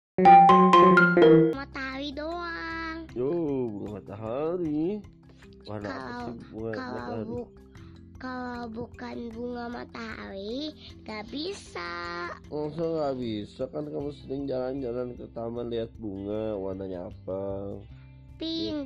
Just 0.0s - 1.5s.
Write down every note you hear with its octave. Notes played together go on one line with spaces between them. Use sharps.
F#3
F3 G5
F#3 C6
F3 C6
F#3
F3
F6
F3
E3 A#4